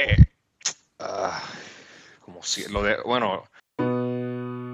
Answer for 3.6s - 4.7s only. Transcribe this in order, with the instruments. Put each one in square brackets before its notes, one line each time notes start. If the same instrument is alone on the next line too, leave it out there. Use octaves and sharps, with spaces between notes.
[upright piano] B2 B3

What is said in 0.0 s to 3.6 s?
Eh, ah, como si, lo de, bueno,